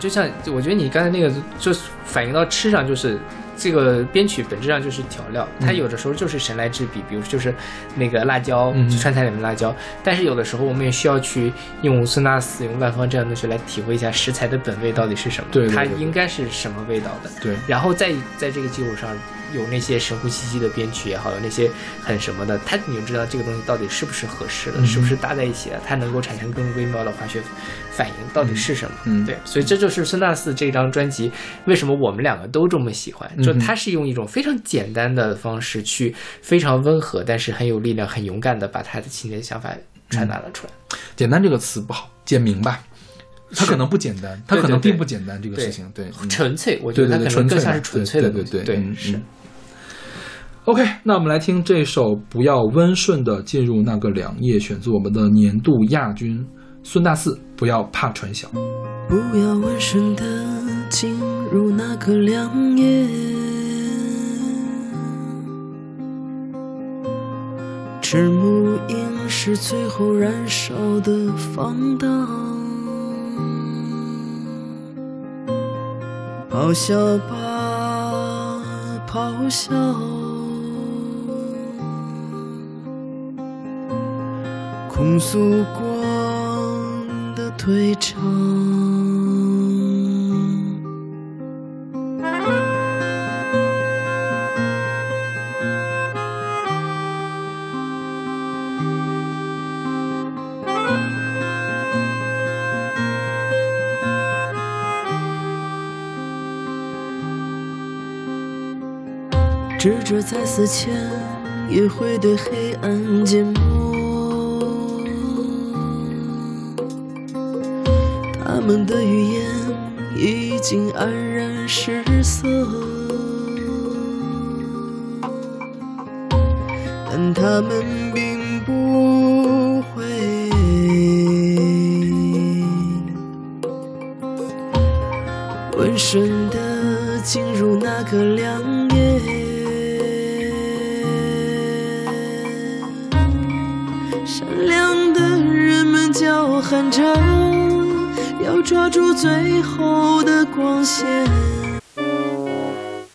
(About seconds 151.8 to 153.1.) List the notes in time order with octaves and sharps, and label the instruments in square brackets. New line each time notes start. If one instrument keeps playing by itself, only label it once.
[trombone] C#3 [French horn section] D4 [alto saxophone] D5
[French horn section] G#2 [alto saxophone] F#4